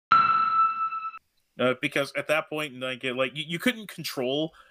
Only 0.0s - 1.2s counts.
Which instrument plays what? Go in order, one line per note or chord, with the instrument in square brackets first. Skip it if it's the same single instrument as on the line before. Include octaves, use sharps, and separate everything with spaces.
[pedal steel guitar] E6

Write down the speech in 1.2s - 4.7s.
uh, because at that point, like it- like you, you couldn't control